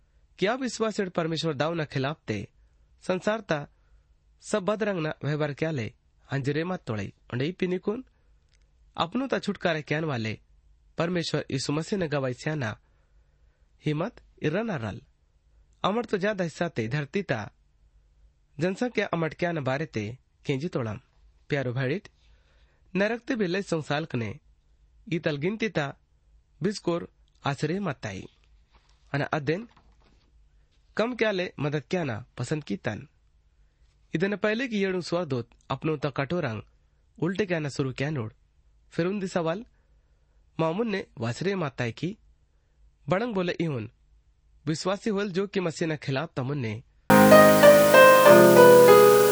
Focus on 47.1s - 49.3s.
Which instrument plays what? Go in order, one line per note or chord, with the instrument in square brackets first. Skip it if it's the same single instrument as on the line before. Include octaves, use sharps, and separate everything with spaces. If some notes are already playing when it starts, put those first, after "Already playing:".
Already playing: [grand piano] G#2 D#3 G#3 C4
D#5
D5
C5
C3 F3 G#3 D5
B4
G#4